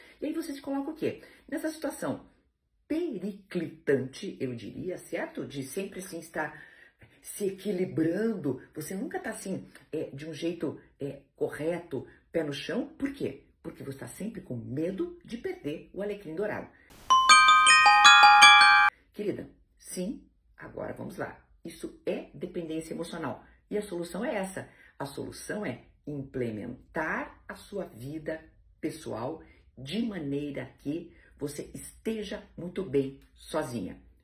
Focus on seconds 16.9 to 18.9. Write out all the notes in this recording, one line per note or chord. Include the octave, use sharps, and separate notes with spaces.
C6
D#6 G6 D7 G7
D#6
A#6 D#7 G7
G#5
D6 F6 G#6 D#7
G#5
D6 G#6 D7 G7
G6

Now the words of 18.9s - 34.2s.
Querida, sim, agora vamos lá. Isso é dependência emocional. E a solução é essa: a solução é implementar a sua vida pessoal de maneira que você esteja muito bem sozinha.